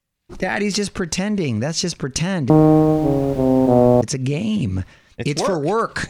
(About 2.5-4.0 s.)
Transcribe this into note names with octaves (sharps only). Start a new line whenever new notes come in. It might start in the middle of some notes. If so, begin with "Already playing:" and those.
Already playing: D#3
C#3
C3
B2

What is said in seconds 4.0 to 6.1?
It's a game. It's, for work.